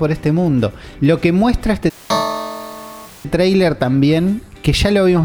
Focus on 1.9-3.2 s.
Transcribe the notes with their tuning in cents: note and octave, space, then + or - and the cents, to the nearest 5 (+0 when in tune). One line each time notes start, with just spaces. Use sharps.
A3 +0 D#4 -15 D5 -40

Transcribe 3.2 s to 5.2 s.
tráiler también, que ya lo habíamos